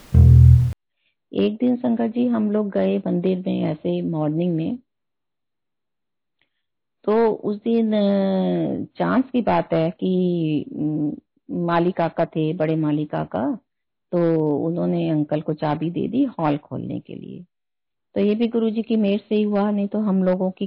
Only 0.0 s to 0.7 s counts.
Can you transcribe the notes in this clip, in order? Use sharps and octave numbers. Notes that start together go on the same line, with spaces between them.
E1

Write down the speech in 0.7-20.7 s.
एक दिन शंकर जी, हम लोग गए मंदिर में ऐसे मॉर्निंग में। तो उस दिन चांस की बात है कि माली काका थे, बड़े माली काका तो उन्होंने अंकल को चाबी दे दी हॉल खोलने के लिए। तो ये भी गुरु जी की मेर से ही हुआ, नहीं तो हम लोगों की